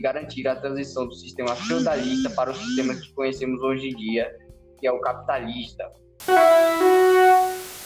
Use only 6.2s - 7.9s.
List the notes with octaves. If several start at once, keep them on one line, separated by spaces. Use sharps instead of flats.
F#4
E4
F#4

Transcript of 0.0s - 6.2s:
garantiram a transição do sistema feudalista para o sistema que conhecemos hoje em dia, que é o capitalista.